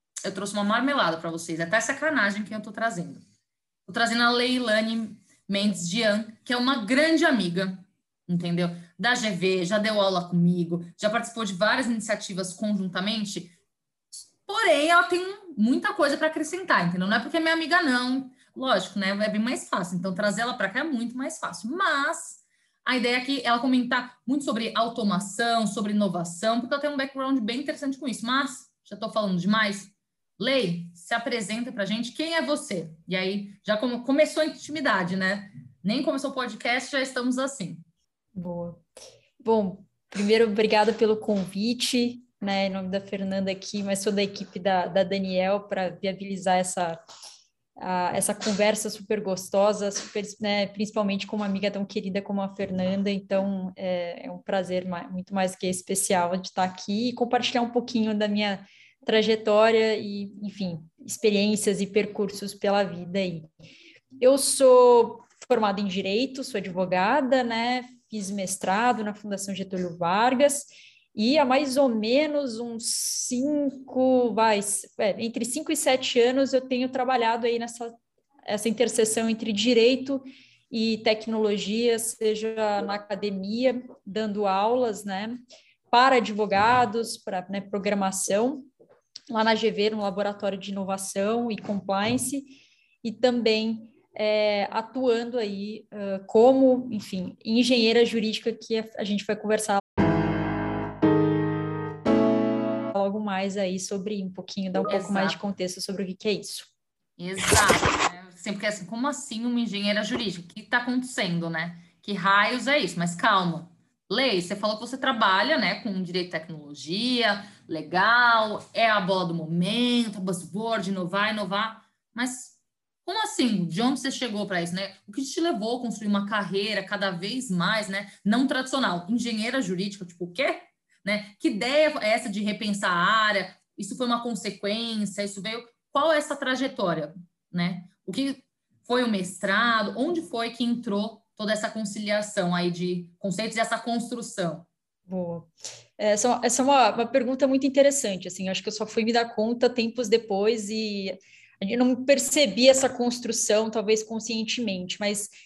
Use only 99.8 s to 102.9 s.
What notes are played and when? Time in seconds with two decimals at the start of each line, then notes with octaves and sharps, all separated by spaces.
99.98 G#1 G#2 E3
101.02 G#2 D#3 G#3 D#4 A4
102.05 B2 A3 C#4 E4